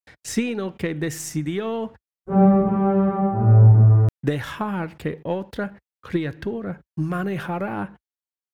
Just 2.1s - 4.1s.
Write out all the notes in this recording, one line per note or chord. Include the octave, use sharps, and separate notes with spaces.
G3
G3
A2
A2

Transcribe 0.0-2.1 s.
sino que decidió